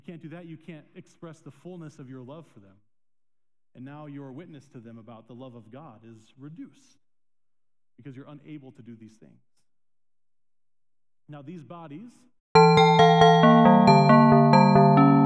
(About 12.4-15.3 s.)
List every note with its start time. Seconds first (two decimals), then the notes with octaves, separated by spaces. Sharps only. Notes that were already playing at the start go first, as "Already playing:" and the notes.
12.55 E3 A5
12.77 E3 G5
12.99 E3 F5
13.21 E3 F5
13.43 A#3
13.65 G3
13.87 D3 A5
14.09 A#3
14.32 D3
14.53 G3 A5
14.75 D3
14.97 C#4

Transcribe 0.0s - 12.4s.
you can't do that, you can't express the fullness of your love for them. And now your witness to them about the love of God is reduced because you're unable to do these things. Now, these bodies,